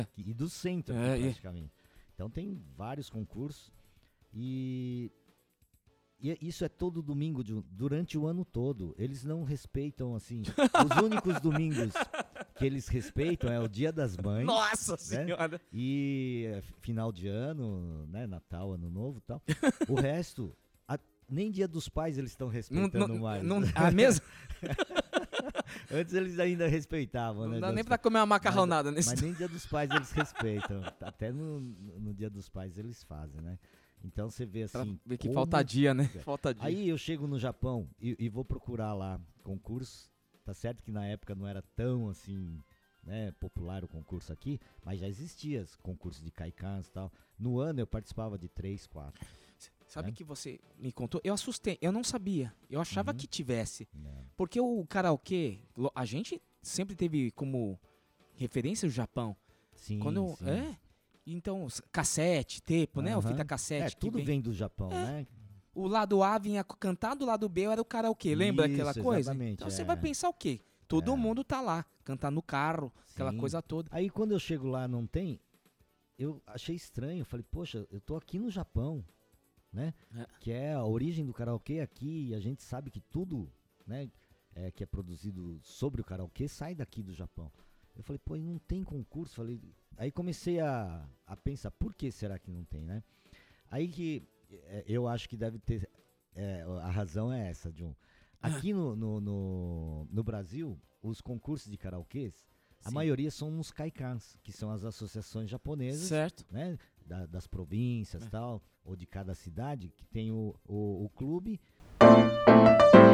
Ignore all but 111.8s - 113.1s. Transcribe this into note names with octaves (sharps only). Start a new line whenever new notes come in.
A#2 A3 C4 E4 D5
A#2 A3 C4 E4
E5
D5
A2 G3 C4 E4 C5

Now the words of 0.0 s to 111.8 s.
É. Que- e do centro É, aqui, e- praticamente. Então tem vários concursos e e é- isso é todo domingo, de durante o ano todo. Eles não respeitam, assim. os únicos domingos que eles respeitam é o Dia das Mães. Nossa né? Senhora! E é, final de ano, né? Natal, Ano Novo e tal. O resto, a- nem Dia dos Pais eles estão respeitando não- mais. não- a mesma- Antes eles ainda respeitavam, Não né? dá nem pra comer uma macarronada mas, nesse Mas nem Dia dos Pais eles respeitam. Até no, no Dia dos Pais eles fazem, né? Então você vê Pra assim. ver que falta dia, né? Falta dia. Aí eu chego no Japão e, e vou procurar lá concurso. Tá certo que na época não era tão assim, né, popular o concurso aqui, mas já existia concurso de kaikans e tal. No ano eu participava de três, quatro. Sabe né? que você me contou? Eu assustei, eu não sabia. Eu Uhum. achava que tivesse. É. Porque o karaokê, a gente sempre teve como referência o Japão. Sim, Quando, sim. É? Então, cassete, tempo, né? O fita cassete. É, tudo vem do Japão, né? O lado A vinha cantar, do lado B era o karaokê. Lembra Isso, aquela coisa? exatamente, Então você é. vai pensar o quê? Todo mundo tá lá, cantar no carro, aquela Sim. coisa toda. Aí quando eu chego lá não tem, eu achei estranho. Falei, poxa, eu tô aqui no Japão, né? É. Que é a origem do karaokê aqui. E a gente sabe que tudo, né? É, que é produzido sobre o karaokê sai daqui do Japão. Eu falei, pô, não tem concurso? Falei, aí comecei a, a pensar, por que será que não tem, né? Aí que é, eu acho que deve ter. é, a razão é essa, John. Aqui no, no, no, no Brasil, os concursos de karaokês, a maioria são nos kaikans, que são as associações japonesas, Certo. né? da- das províncias tal, ou de cada cidade, que tem o, o, o clube,